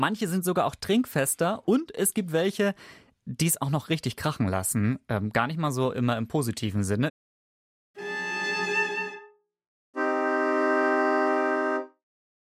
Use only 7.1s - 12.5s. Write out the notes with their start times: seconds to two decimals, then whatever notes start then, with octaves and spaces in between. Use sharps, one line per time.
8.00 G#4 A5
9.96 C4 D#4 G4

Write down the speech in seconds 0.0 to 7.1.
Manche sind sogar auch trinkfester und es gibt welche, die es auch noch richtig krachen lassen. Ähm, gar nicht mal so immer im positiven Sinne.